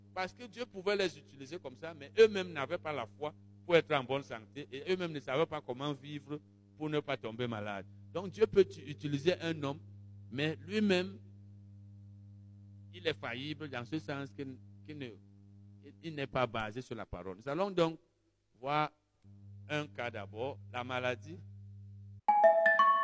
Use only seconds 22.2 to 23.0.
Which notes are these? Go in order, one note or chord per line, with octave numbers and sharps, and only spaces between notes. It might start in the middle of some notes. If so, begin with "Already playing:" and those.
G#5
E5
A6
C#6